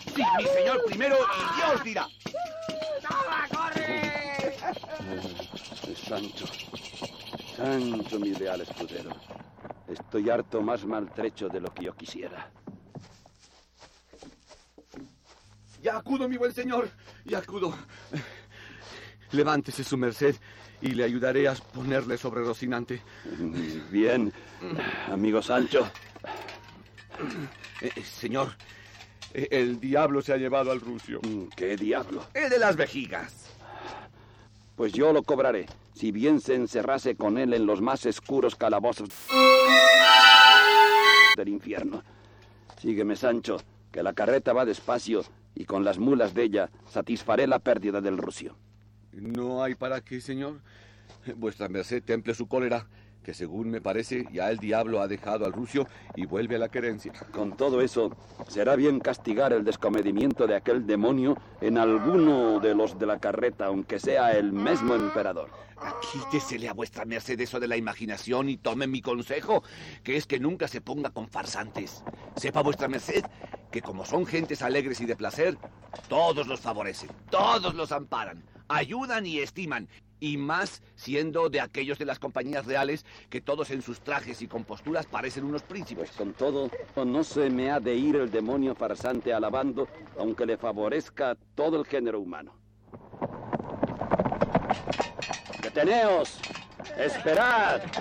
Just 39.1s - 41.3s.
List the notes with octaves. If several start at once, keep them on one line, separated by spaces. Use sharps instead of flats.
C4 C#6 E6
E5 D#6 A#6 B6
G5 A5 B5 E6 F#6 G6
G#4 A5
C#6 G6 B6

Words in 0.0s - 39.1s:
Sí, mi señor primero y Dios dirá. Eh, Sancho, Sancho, mi leal escudero. Estoy harto más maltrecho de lo que yo quisiera. Ya acudo, mi buen señor. Ya acudo. Levántese su merced y le ayudaré a ponerle sobre Rocinante. Bien, amigo Sancho. Eh, señor, eh, el diablo se ha llevado al rucio. ¿Qué diablo? El de las vejigas. Pues yo lo cobraré, si bien se encerrase con él en los más oscuros calabozos